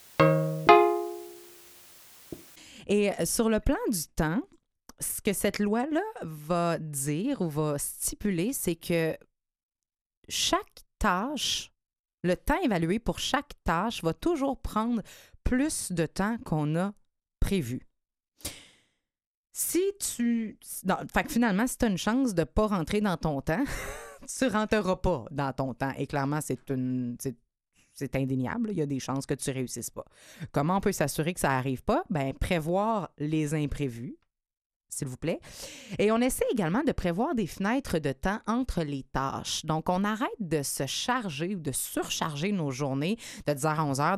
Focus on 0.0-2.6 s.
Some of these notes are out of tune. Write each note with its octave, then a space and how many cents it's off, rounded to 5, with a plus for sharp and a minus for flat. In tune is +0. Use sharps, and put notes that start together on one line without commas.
D#3 +20 C#5 -45
F4 +0 G#4 +0